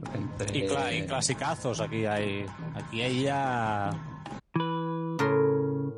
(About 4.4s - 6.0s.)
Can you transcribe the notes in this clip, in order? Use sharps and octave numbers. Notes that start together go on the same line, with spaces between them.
E3 B4
A2 C#3 A#4 C6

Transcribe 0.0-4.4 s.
Entre- Y, y clasicazos aquí hay. Aquí hay ya